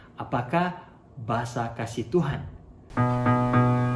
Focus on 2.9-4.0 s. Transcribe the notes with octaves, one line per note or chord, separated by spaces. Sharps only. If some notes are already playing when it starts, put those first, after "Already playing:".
B2
B2
B2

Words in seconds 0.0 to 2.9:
Apakah bahasa kasih Tuhan?